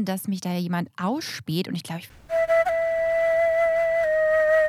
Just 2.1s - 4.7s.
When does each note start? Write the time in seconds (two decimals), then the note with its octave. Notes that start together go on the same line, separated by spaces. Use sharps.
2.31 E5
2.48 E5
2.66 F#5
2.69 E5
4.04 D#5